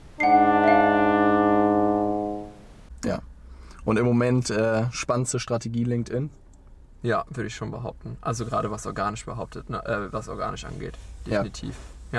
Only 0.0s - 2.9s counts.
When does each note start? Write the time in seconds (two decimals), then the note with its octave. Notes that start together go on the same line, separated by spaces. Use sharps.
0.20 G#2 D4 F#5 C7
0.64 E5 F5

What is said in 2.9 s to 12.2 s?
Ja. Und im Moment äh, spannendste Strategie LinkedIn. Ja, würde ich schon behaupten. Also gerade was organisch behauptet, ne, äh, was organisch angeht. Definitiv. Ja.